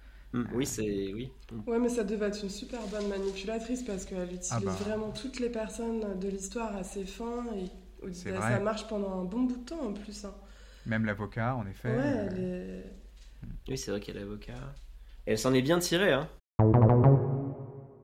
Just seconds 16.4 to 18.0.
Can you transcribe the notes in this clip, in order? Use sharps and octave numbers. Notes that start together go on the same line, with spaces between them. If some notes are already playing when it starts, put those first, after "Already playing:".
A2
B2
A2
B2
C#3